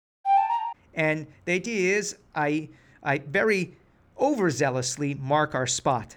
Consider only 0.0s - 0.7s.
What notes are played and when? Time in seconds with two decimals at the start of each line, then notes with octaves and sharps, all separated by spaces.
0.25 G5
0.37 A5
0.49 A#5